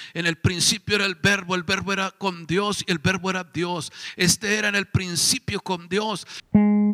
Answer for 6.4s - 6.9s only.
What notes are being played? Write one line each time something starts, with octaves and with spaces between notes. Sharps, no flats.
G#3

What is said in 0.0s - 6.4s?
En el principio era el verbo, el verbo era con Dios y el verbo era Dios. Este era en el principio con Dios.